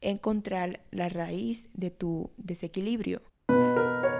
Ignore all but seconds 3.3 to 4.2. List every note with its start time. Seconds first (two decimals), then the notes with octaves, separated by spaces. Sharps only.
3.49 B2 B4
3.76 A#4
4.03 C#5